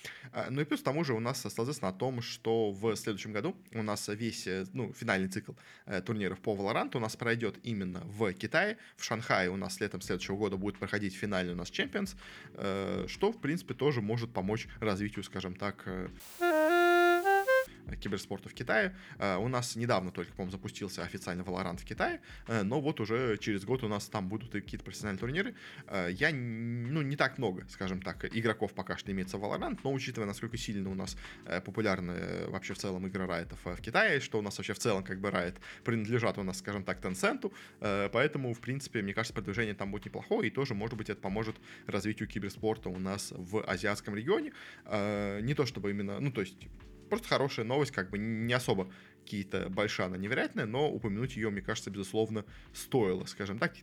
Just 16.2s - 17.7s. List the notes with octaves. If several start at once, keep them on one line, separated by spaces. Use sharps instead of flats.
F4
D#4
F4
G4
C5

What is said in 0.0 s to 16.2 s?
Э, ну и плюс к тому же у нас, соответственно, о том, что в следующем году у нас весь, э, ну, финальный цикл э, турниров по Valorant у нас пройдет именно в Китае. В Шанхае у нас летом следующего года будет проходить финальный у нас Champions, э, что, в принципе, тоже может помочь развитию, скажем так,